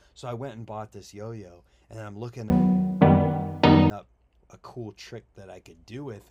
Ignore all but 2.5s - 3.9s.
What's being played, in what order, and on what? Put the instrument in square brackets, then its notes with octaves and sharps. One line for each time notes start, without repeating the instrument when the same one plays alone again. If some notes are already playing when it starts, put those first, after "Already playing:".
Already playing: [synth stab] E2 D#3 F#3 B3
F#2 D#3 G3 B3
F#2 D#3 G3 B3 D#4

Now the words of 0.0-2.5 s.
So I went and bought this yo-yo, and I'm looking